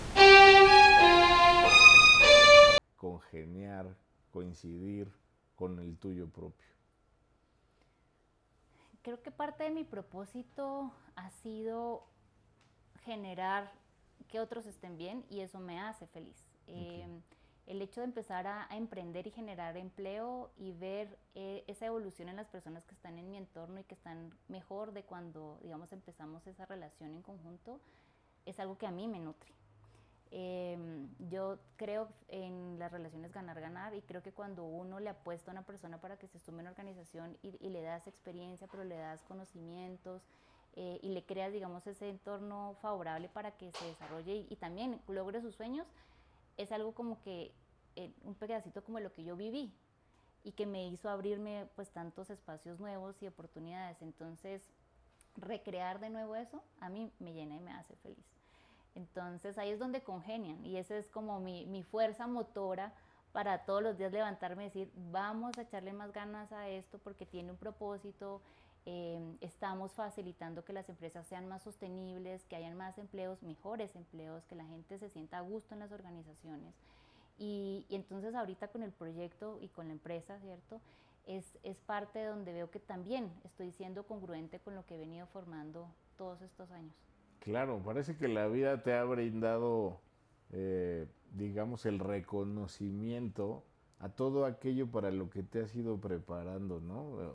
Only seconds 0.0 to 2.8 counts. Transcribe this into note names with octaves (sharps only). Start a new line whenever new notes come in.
G4
G#5
F4
D#6
D5